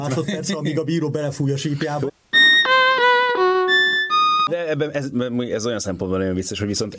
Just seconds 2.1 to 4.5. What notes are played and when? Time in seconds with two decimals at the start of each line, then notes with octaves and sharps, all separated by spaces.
2.34 A#6
2.68 C5
3.01 B4
3.38 F#4
3.69 A6
4.11 D#6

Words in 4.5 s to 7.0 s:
De ebben ez, ez olyan szempontból nagyon vicces, hogy viszont